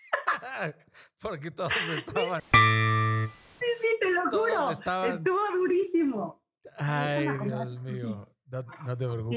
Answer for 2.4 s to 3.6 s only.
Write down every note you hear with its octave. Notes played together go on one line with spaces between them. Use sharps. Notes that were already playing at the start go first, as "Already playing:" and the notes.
A2 D6 B6 D7